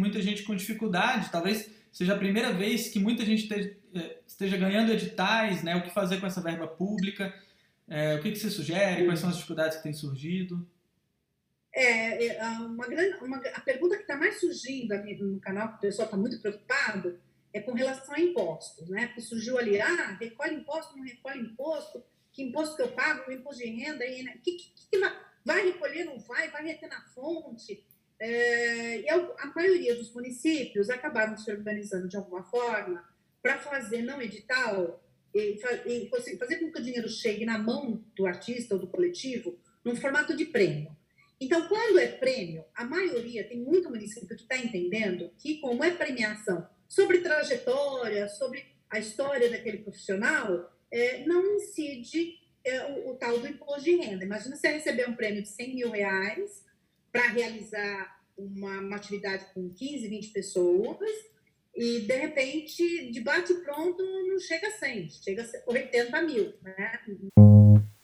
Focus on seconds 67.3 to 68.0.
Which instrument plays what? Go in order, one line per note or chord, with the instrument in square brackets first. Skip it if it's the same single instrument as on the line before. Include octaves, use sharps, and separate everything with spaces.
[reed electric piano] G#2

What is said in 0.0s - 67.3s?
muita gente com dificuldade, talvez seja a primeira vez que muita gente esteja, é, esteja ganhando editais, né? O que fazer com essa verba pública? É, o que, que você sugere? Quais são as dificuldades que têm surgido? É, é uma grande, uma, a pergunta que está mais surgindo no canal, que o pessoal está muito preocupado, é com relação a impostos, né? Porque surgiu ali, ah, recolhe imposto, não recolhe imposto, que imposto que eu pago, imposto de renda, e, né? que, que, que vai, vai, recolher, não vai, vai reter na fonte. É, e a, a maioria dos municípios acabaram se organizando de alguma forma para fazer não edital e, e fazer com que o dinheiro chegue na mão do artista ou do coletivo num formato de prêmio. Então, quando é prêmio, a maioria, tem muito município que está entendendo que, como é premiação sobre trajetória, sobre a história daquele profissional, é, não incide é, o, o, tal do imposto de renda. Imagina você receber um prêmio de 100 mil reais para realizar uma, uma, atividade com 15, 20 pessoas e, de repente, de bate pronto, não chega a 100, chega a 80 mil né,